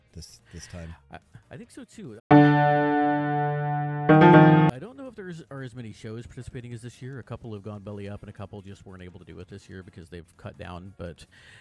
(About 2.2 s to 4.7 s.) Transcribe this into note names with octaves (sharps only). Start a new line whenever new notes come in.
D3
D#3
F3
D#3